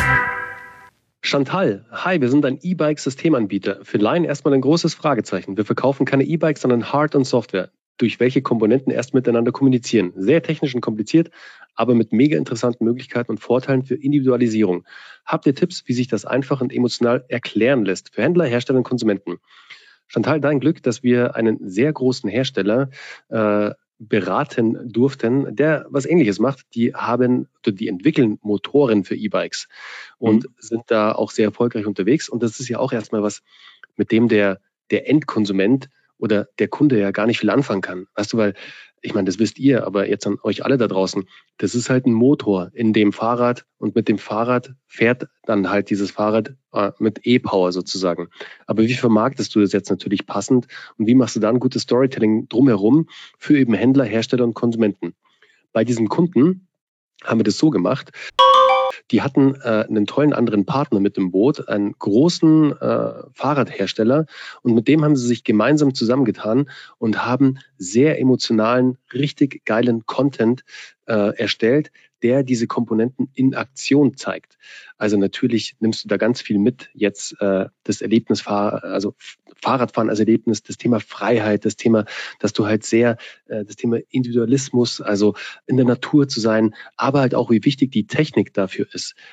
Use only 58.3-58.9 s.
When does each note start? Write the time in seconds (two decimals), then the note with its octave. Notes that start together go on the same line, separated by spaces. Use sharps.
58.39 C5 B5 C#6
58.54 C5 C6 D6
58.69 G5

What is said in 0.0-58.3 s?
Chantal, hi, wir sind ein E-Bike-Systemanbieter. Für Laien erstmal ein großes Fragezeichen. Wir verkaufen keine E-Bikes, sondern Hard- und Software, durch welche Komponenten erst miteinander kommunizieren. Sehr technisch und kompliziert, aber mit mega interessanten Möglichkeiten und Vorteilen für Individualisierung. Habt ihr Tipps, wie sich das einfach und emotional erklären lässt für Händler, Hersteller und Konsumenten? Chantal, dein Glück, dass wir einen sehr großen Hersteller äh, beraten durften, der was ähnliches macht. Die haben, die entwickeln Motoren für E-Bikes und mhm. sind da auch sehr erfolgreich unterwegs. Und das ist ja auch erstmal was, mit dem der, der Endkonsument oder der Kunde ja gar nicht viel anfangen kann. Weißt du, weil ich meine, das wisst ihr, aber jetzt an euch alle da draußen, das ist halt ein Motor in dem Fahrrad und mit dem Fahrrad fährt dann halt dieses Fahrrad äh, mit E-Power sozusagen. Aber wie vermarktest du das jetzt natürlich passend und wie machst du da ein gutes Storytelling drumherum für eben Händler, Hersteller und Konsumenten? Bei diesen Kunden haben wir das so gemacht.